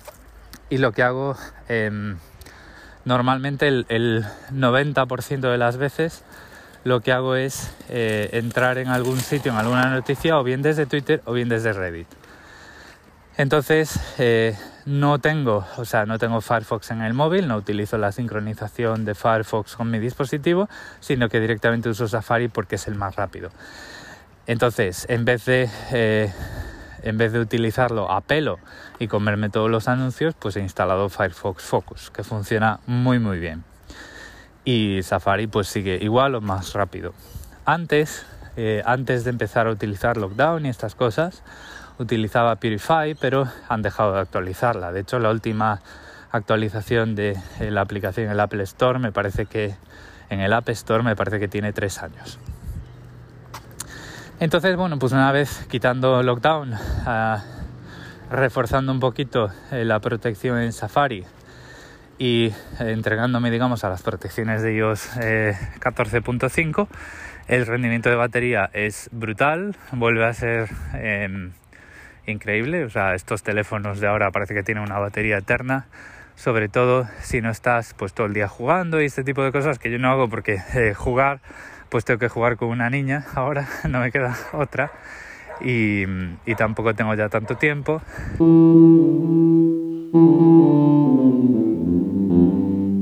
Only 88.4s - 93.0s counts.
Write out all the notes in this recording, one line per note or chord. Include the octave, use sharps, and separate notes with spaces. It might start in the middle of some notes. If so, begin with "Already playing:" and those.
Already playing: E3
E3
D3
E3
E3
D3
E3
D3
C3
C3
B2
B2
A2
E2
F2
G2
G2
F2
G2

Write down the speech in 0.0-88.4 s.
y lo que hago em, normalmente el, 90% de las veces lo que hago es eh, entrar en algún sitio, en alguna noticia, o bien desde Twitter o bien desde Reddit. Entonces, eh, no tengo, o sea, no tengo Firefox en el móvil, no utilizo la sincronización de Firefox con mi dispositivo, sino que directamente uso Safari porque es el más rápido. Entonces, en vez de, eh, en vez de utilizarlo a pelo y comerme todos los anuncios, pues he instalado Firefox Focus, que funciona muy muy bien. Y Safari pues sigue igual o más rápido. Antes, eh, antes de empezar a utilizar Lockdown y estas cosas, utilizaba Purify, pero han dejado de actualizarla. De hecho, la última actualización de la aplicación en el Apple Store me parece que en el App Store me parece que tiene tres años. Entonces, bueno, pues una vez quitando lockdown, ah, reforzando un poquito eh, la protección en Safari y entregándome, digamos, a las protecciones de iOS 14.5, eh, el rendimiento de batería es brutal, vuelve a ser em, increíble. O sea, estos teléfonos de ahora parece que tienen una batería eterna. Sobre todo si no estás pues todo el día jugando y este tipo de cosas que yo no hago porque eh, jugar pues tengo que jugar con una niña ahora, no me queda otra y, tampoco tengo ya tanto tiempo.